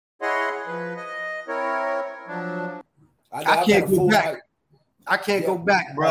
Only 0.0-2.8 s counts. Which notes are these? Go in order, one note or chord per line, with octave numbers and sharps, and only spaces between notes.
E4 G#4 C#5 D#5 F#5 C6
F3 B4
D#5
C4 E4 A#4 C#5
F3 F#3 D4